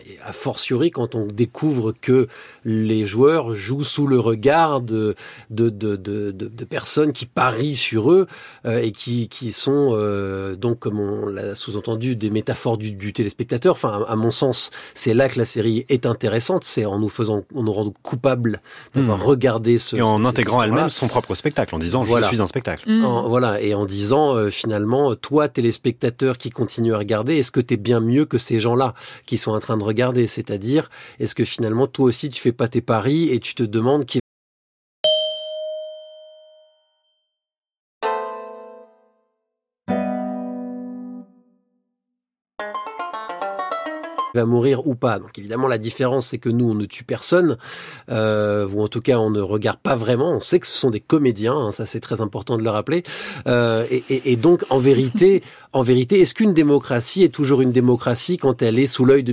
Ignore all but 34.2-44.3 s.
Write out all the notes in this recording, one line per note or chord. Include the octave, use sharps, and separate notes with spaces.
D#5 G7
A3 B3 C5
G3 B3 B4 D#5 E5
G#3
C6
A4
F4
A3
F3
G3
F#4
E5
D#4
E4
C6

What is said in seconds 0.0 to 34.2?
Et a fortiori quand on découvre que les joueurs jouent sous le regard de de de de, de, de personnes qui parient sur eux euh, et qui qui sont euh, donc comme on l'a sous-entendu des métaphores du, du téléspectateur. Enfin à, à, mon sens c'est là que la série est intéressante. C'est en nous faisant en nous rendant coupables d'avoir mmh. regardé ce et en intégrant elle-même son propre spectacle en disant voilà. je suis un spectacle. Mmh. En, voilà, et en disant euh, finalement, toi, téléspectateur qui continue à regarder, est-ce que tu es bien mieux que ces gens-là qui sont en train de regarder? C'est-à-dire, est-ce que finalement, toi aussi, tu fais pas tes paris et tu te demandes qui